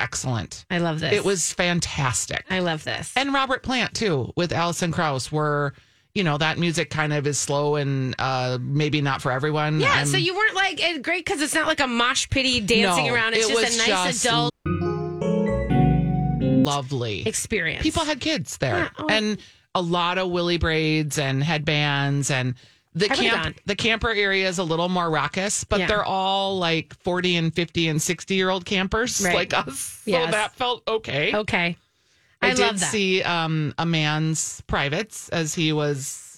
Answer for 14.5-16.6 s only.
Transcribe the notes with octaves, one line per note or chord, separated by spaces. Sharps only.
F#2 D#3 F3 D#6 F#6
F4 G#4
F3 G#3 A4 A#4 C#5
B1 C#5 B6
A#1 C#3 E3 F#3 A#3 F#5
A2 C#3 G3 A3 C4